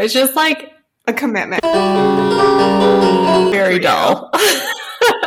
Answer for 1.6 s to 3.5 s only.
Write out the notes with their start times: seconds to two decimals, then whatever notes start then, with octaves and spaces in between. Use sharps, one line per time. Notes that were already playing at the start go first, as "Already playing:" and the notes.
1.63 E4
1.73 G3 F#4
1.95 C#3
2.17 C#3
2.31 A#4
2.38 C#3 G4
2.59 G3 A#4
2.80 C#3 B4
3.01 F#3 A#4
3.23 F#3 E4
3.34 F#4